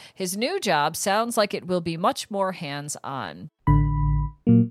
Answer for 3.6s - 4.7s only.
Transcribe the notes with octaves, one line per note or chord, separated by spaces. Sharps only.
A1 D3 B5
A#2 F#3 A#3